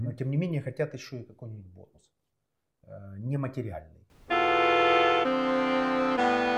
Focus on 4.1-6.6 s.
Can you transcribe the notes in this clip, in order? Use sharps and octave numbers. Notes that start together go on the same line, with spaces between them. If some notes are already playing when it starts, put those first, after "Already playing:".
E2 B2 B3 F4 A4
D3 F3 C4
A2 G3 B3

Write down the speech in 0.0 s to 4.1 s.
Но тем не менее хотят еще и какой-нибудь бонус. Э, Нематериальный.